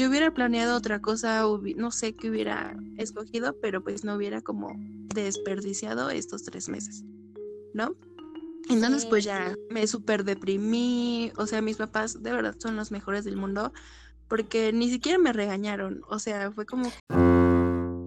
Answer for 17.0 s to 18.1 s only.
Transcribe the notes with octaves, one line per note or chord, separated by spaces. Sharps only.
F2